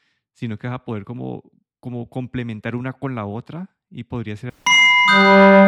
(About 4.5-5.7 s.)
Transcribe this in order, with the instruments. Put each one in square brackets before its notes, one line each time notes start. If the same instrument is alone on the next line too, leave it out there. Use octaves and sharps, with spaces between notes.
[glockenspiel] B5 C7
[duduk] G3 [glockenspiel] D#6 F#6 G6